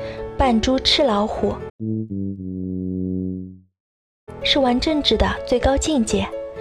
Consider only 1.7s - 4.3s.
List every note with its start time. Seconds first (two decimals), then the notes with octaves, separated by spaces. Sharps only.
1.81 A2
2.10 G2
2.39 F#2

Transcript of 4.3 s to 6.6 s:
是玩政治的最高境界，